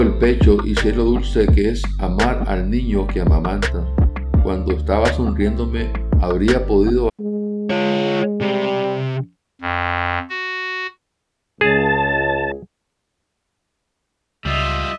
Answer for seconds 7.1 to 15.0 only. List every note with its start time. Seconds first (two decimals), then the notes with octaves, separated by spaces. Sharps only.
7.20 G#3
7.71 F4 C#5
8.41 C3 G3
9.61 F2
10.29 F#4
11.61 C#2 G#4 A5
14.45 C#2 G3 F4 D#5 E5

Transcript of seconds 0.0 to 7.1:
el pecho y sé lo dulce que es amar al niño que amamanta. Cuando estaba sonriéndome, habría podido